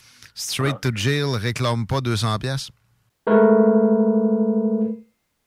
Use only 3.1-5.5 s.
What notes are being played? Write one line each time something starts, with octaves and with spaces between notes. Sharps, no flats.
G#3 A3 A#4 B4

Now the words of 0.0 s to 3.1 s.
Straight to jail, réclame pas 200 pièces.